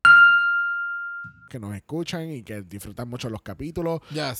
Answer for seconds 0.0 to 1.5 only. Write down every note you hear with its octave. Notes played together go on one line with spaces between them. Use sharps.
F6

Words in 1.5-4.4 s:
que nos escuchan y que disfrutan mucho los capítulos. Yes.